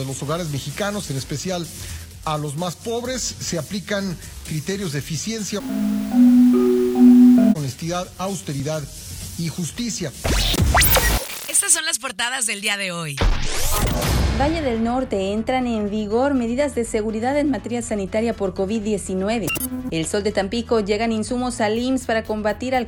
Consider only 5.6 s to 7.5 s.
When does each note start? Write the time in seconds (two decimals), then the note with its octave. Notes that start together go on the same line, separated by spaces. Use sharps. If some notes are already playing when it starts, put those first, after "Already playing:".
Already playing: C4
5.69 G#3
6.12 B3
6.53 F#4
6.95 B3
7.38 G#3